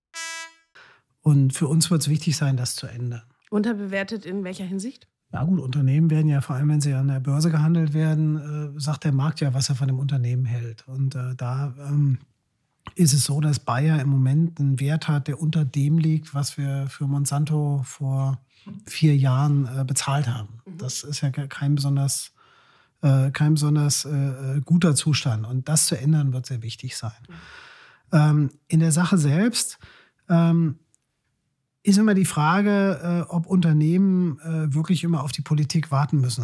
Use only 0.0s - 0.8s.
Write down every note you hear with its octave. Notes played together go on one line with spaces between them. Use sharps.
E4